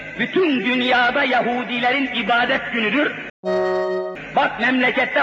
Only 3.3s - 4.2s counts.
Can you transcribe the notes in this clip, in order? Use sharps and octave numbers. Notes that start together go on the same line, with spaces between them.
F#3 D#5